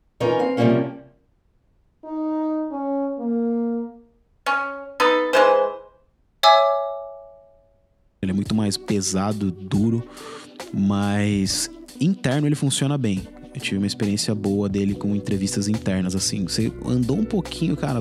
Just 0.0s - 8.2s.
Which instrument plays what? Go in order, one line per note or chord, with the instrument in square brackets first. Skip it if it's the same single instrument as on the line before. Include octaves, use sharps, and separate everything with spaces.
[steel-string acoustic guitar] E3 C#4 D#4 F4 A#4 C#5
C4 F5
C3 F3 G3 A3 A#3 C#4
[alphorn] D#4
C#4
A#3
[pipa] C#4
B3 D#4 A4
E3 G#3 C5
[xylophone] C#5 E5 G#5 D6 E6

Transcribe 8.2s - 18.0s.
ele é muito mais pesado, duro, mas interno ele funciona bem. Eu tive uma experiência boa dele com entrevistas internas, assim. Você andou um pouquinho, cara,